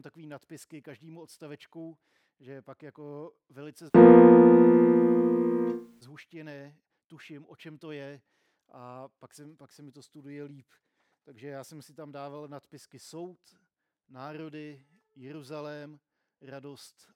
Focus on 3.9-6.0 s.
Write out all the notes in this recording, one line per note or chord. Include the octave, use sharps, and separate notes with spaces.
F3 A#3 B3